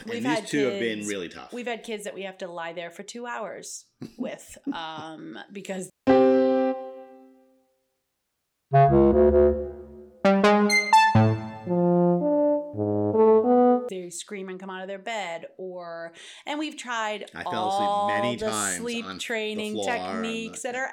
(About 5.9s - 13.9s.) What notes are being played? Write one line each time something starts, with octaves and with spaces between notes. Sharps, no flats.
C4 G4
C#3
C#2
D2
D2
G3
G#3
C7
A5
A2
F3
D4
G#2
A3
B3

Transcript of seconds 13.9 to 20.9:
they scream and come out of their bed, or and we've tried I all many the sleep on the training techniques the- that are